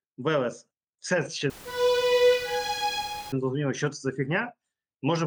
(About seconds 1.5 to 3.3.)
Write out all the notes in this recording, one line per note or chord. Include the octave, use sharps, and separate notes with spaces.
B4
G#5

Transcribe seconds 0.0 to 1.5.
Велес все ще